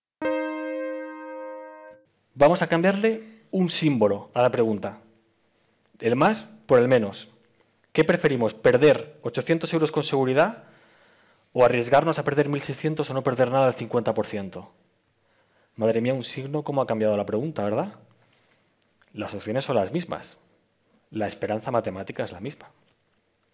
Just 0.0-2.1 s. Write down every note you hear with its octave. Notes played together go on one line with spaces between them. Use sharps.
D#4 C5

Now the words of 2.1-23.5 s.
Vamos a cambiarle un símbolo a la pregunta. El más por el menos. ¿Qué preferimos? ¿Perder 800 euros con seguridad o arriesgarnos a perder 1.600 o no perder nada al 50%? Madre mía, un signo, ¿cómo ha cambiado la pregunta, verdad? Las opciones son las mismas. La esperanza matemática es la misma.